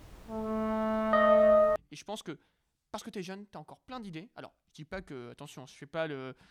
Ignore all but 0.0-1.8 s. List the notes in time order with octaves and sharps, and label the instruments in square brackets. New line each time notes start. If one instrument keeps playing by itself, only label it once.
[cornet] A3
[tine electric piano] D#5